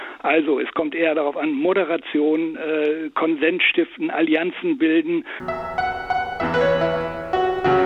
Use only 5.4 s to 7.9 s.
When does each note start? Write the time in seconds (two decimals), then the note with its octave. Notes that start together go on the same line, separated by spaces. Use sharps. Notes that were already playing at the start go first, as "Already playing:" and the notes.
Already playing: E2 F#3
5.48 E5
5.78 F#5
6.10 F#5
6.40 E2 E3 E5
6.54 B4
6.61 C#5
6.81 E4
7.33 F#4
7.64 C#3 F#3 F#4